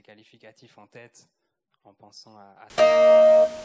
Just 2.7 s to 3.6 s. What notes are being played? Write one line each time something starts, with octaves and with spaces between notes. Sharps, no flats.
A#3 D#4